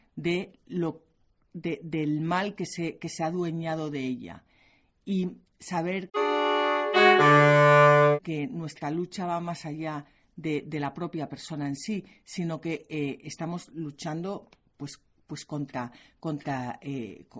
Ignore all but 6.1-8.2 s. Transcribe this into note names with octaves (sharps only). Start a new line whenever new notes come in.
D4 F#4 G#4
G#3 F#4
D3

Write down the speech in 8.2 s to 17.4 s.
que nuestra lucha va más allá de, la propia persona en sí, sino que eh, estamos luchando pues pues contra, contra, eh,